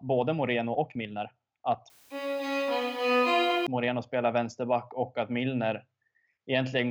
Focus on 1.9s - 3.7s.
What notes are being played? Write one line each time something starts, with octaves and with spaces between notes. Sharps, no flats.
C#4
C#4
B3
B3
F4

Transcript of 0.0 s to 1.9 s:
både Moreno och Milner. Att